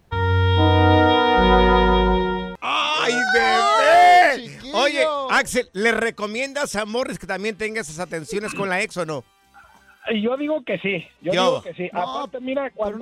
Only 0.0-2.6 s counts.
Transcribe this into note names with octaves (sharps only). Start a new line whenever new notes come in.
F#2 A#4
B3 D#4
G#1 F#3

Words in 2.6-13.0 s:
¡Ay, bebé! chiquillo! Oye, Axel, ¿le recomiendas a Morris que también tenga esas atenciones con la ex o no? Y yo digo que sí, yo Yo. digo que sí. No, Aparte, mira, Pero cuando...